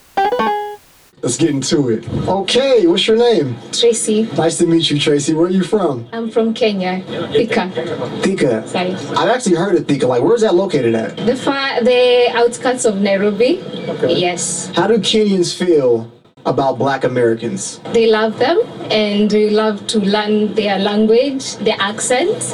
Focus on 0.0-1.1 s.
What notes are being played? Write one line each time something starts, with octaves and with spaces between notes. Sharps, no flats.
G4
G#4
B4
A3
G#4